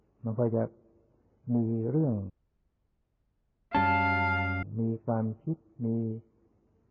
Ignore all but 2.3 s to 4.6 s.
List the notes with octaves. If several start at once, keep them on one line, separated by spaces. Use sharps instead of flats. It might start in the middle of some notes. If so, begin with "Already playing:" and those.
F#2 G3 C#4 F5 A5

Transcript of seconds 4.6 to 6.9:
มีความคิดมี